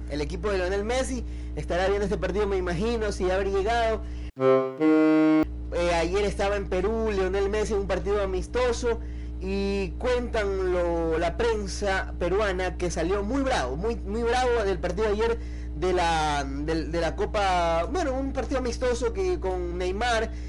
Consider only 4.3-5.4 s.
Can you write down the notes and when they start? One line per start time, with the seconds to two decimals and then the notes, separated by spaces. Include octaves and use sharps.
4.39 C3
4.80 D#3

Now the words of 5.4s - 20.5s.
Eh, ayer estaba en Perú, Leonel Messi en un partido amistoso. Y cuentan lo- la prensa peruana que salió muy bravo, muy, muy bravo del partido de ayer de la, de, la Copa. Bueno, un partido amistoso que con Neymar